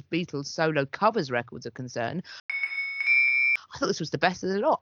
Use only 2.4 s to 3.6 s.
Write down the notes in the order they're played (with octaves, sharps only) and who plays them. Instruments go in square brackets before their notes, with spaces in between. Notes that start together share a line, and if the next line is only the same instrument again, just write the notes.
[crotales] C#7
C#7
C#7
D7
C#7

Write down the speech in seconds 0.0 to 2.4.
Beatles solo covers records are concerned,